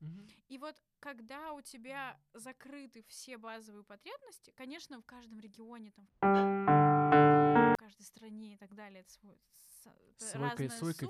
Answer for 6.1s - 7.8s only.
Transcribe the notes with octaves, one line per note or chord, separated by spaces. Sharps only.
G3
D3
D3
A#3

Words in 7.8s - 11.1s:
каждой стране и так далее, это свой, это Свой, разная свой сумма.